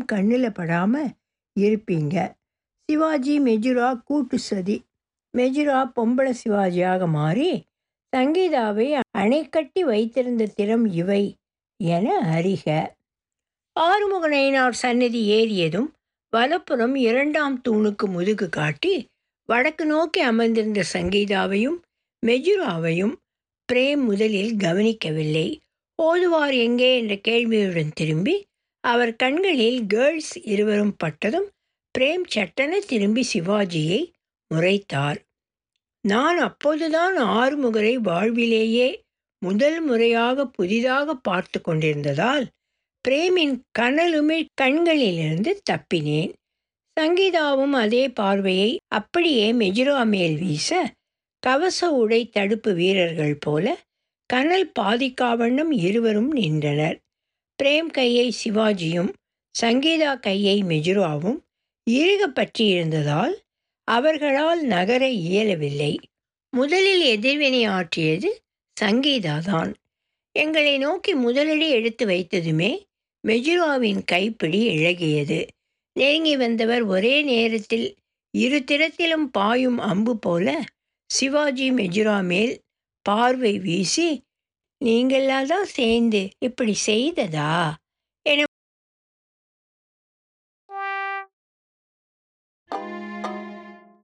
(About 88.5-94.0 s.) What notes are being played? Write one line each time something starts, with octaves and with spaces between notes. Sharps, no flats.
G4
G#3 D#4 F4 G4 B4
F#3 E4 D#5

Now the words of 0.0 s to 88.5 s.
கண்ணில் படாமல் இருப்பீங்க. சிவாஜி மெஜுரா கூட்டு சதி. மெஜுரா பொம்பளை சிவாஜியாக மாறி சங்கீதாவை அணைக்கட்டி வைத்திருந்த திறம் இவை என அறிக. ஆறுமுகனையினார் சன்னதி ஏறியதும் வலப்புறம் இரண்டாம் தூணுக்கு முதுகு காட்டி வடக்கு நோக்கி அமர்ந்திருந்த சங்கீதாவையும் மெஜுராவையும் பிரேம் முதலில் கவனிக்கவில்லை. ஓதுவார் எங்கே? என்ற கேள்வியுடன் திரும்பி அவர் கண்களில் கேர்ள்ஸ் இருவரும் பட்டதும் பிரேம் சட்டென திரும்பி சிவாஜியை முறைத்தார். நான் அப்போதுதான் ஆறுமுகரை வாழ்விலேயே முதல் முறையாக புதிதாக பார்த்து கொண்டிருந்ததால் பிரேமின் கனலுமிழ் கண்களிலிருந்து தப்பினேன். சங்கீதாவும் அதே பார்வையை அப்படியே மெஜுரா மேல் வீச கவச உடை தடுப்பு வீரர்கள் போல கனல் பாதிக்காவண்ணம் இருவரும் நின்றனர். பிரேம் கையை சிவாஜியும் சங்கீதா கையை மெஜுராவும் இறுக பற்றியிருந்ததால் அவர்களால் நகர இயலவில்லை. முதலில் எதிர்வினை ஆற்றியது சங்கீதாதான் எங்களை நோக்கி முதலடி எடுத்து வைத்ததுமே மெஜுராவின் கைப்பிடி இழகியது. நெருங்கி வந்தவர் ஒரே நேரத்தில் இரு திறத்திலும் பாயும் அம்பு போல சிவாஜி மெஜுரா மேல் பார்வை வீசி நீங்களாம் தான் சேர்ந்து இப்படி செய்ததா? என